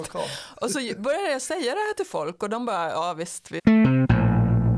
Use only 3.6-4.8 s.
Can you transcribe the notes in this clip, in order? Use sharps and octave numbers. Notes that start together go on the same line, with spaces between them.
A3
C3
A#1 A2